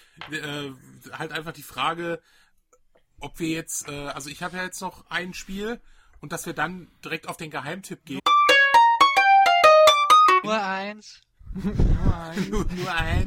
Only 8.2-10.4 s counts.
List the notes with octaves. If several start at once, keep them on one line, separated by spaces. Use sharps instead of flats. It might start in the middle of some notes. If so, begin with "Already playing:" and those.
D6
C#5
A#5
C#6
G5
F5
D#5
D6
D#6
F#4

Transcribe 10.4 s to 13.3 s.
Nur eins. nur, nur eins.